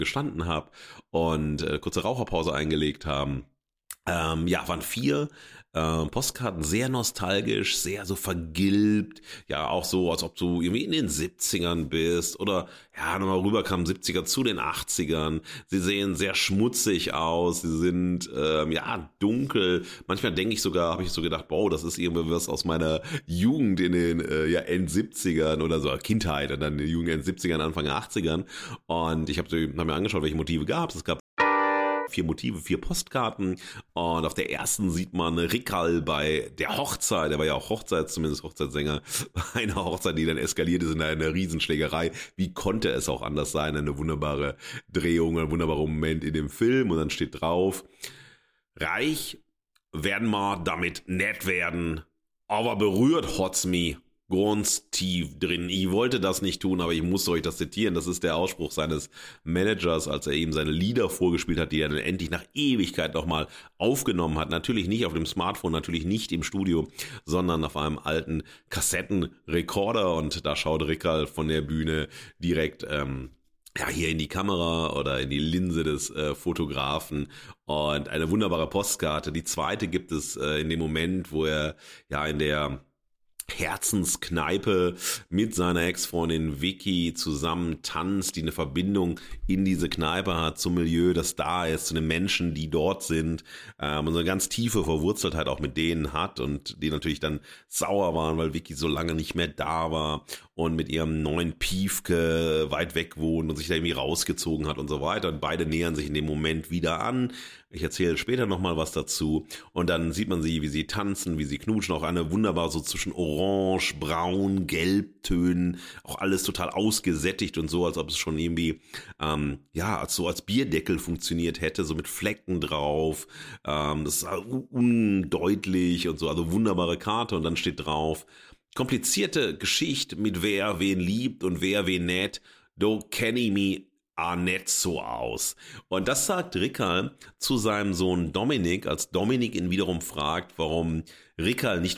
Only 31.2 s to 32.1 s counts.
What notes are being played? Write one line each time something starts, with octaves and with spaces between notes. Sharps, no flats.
D4 G4 A#4 B4 D5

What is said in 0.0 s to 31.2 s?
gestanden habe und äh, kurze Raucherpause eingelegt haben. Ähm, ja, waren vier äh, Postkarten sehr nostalgisch, sehr so vergilbt, ja auch so, als ob du irgendwie in den 70ern bist oder ja, nochmal rüberkam 70er zu den 80ern. Sie sehen sehr schmutzig aus, sie sind ähm, ja dunkel. Manchmal denke ich sogar, habe ich so gedacht, boah, das ist irgendwie was aus meiner Jugend in den äh, ja, End-70ern oder so, Kindheit und dann in den Jugend End-70ern, Anfang 80ern. Und ich habe hab mir angeschaut, welche Motive gab es. Es gab